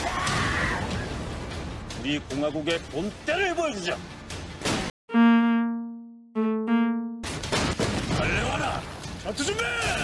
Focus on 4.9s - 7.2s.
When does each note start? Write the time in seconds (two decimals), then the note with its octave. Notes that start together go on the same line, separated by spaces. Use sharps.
5.11 A#3
6.36 A3
6.67 A#3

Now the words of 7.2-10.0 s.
달려와라. 전투 준비.